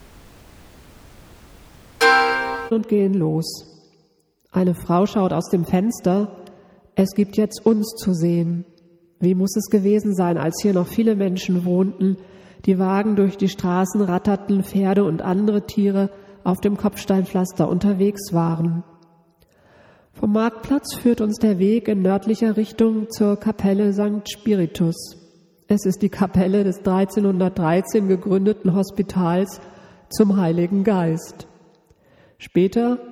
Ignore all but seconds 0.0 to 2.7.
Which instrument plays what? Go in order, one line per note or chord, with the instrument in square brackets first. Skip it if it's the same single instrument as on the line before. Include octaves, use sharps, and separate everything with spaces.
[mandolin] C4 E4 G4 A#4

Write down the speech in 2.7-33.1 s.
und gehen los. Eine Frau schaut aus dem Fenster. Es gibt jetzt uns zu sehen. Wie muss es gewesen sein, als hier noch viele Menschen wohnten, die Wagen durch die Straßen ratterten, Pferde und andere Tiere auf dem Kopfsteinpflaster unterwegs waren. Vom Marktplatz führt uns der Weg in nördlicher Richtung zur Kapelle St. Spiritus. Es ist die Kapelle des 1313 gegründeten Hospitals zum Heiligen Geist. Später